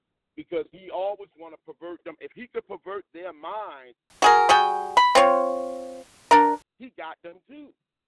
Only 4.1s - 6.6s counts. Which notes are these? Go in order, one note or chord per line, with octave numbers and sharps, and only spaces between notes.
F#4 G#4 A#4
G3 F#4 G#4 G5
B5
C4 F4 C#5
D4 A#4